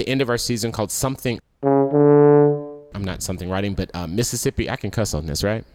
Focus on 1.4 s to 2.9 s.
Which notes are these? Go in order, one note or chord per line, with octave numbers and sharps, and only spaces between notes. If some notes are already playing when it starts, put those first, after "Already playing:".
C#3
D3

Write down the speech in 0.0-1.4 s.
the end of our season called Something.